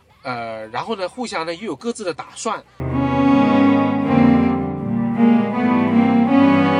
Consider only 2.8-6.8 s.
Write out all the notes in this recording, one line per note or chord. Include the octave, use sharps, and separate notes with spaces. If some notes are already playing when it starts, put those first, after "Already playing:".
Already playing: E2 C3 D#3
B3 C#4
G#2 D#3 G#3
F2 D3 G3 A#3 C4
A#2 G3
G#3 A#3
G#2 E3 G3 A3 B3
A#3 C4
G2 E3 G3 B3 C#4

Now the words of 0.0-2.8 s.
呃，然后呢，互相呢又有各自的打算。